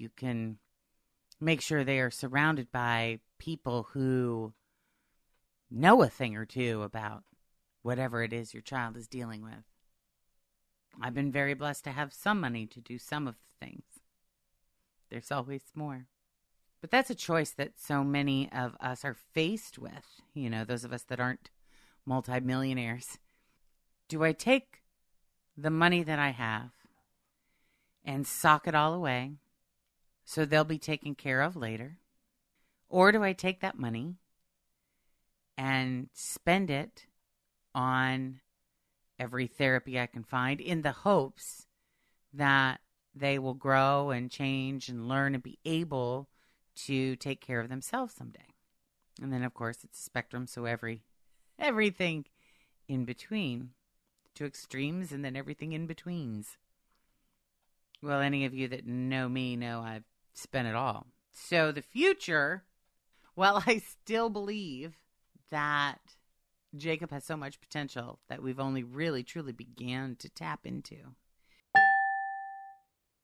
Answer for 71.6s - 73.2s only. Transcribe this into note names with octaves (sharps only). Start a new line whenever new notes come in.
G5 A6